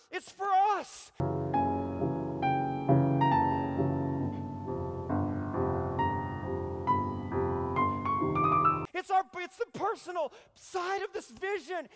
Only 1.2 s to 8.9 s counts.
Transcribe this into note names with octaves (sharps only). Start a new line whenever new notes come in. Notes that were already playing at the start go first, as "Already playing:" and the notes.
Already playing: F#1 F#2 C#3 E3
F#1 G#5
F#2 C#3 E3
F#1 G5
F#2 C#3 E3
A#5
F#1 A5
F#2 C#3 E3
G1
F2 C3
G1
F2 C3
G1 A#5
F2 C3
G1 B5
F2 C3
G1 C6
C#6
F2 C3 D#3
D6
D#6
D6
E6